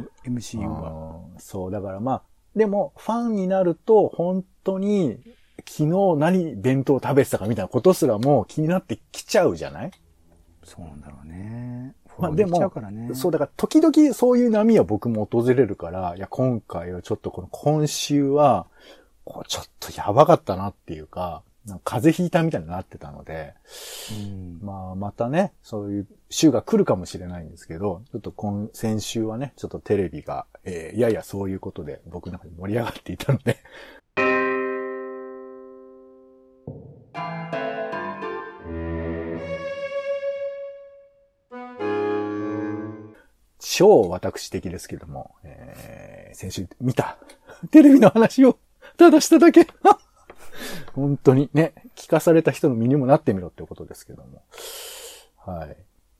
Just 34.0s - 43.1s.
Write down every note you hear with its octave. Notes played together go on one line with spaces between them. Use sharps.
C4 G4 D#5
A2 E3 F5 G5
A3 C4 B4 C#5 E5 F5
G2 G3 F4
F4 G4 A4
E2
C#5
B3
G#2 C#4 F4 G#4
A2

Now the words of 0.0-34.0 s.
MCU は。うんそう、だからまあ、でも、ファンになると、本当に、昨日何弁当食べてたかみたいなことすらも気になってきちゃうじゃない？そうなんだろうね。まあでもね。そう、だから時々そういう波は僕も訪れるから、いや、今回はちょっとこの今週は、こうちょっとやばかったなっていうか、なんか風邪ひいたみたいになってたので、うん。まあ、またね、そういう週が来るかもしれないんですけど、ちょっと今、先週はね、ちょっとテレビが、えーややそういうことで僕の中で盛り上がっていたので、